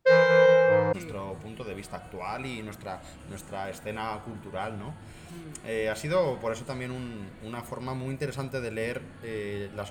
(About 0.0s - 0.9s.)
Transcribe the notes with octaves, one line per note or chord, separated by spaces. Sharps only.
E3 A#4 C5
E3
E3
G#2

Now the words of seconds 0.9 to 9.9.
nuestro punto de vista actual y nuestra, nuestra escena cultural, ¿no? Mm. Eh, ha sido por eso también un, una forma muy interesante de leer eh, las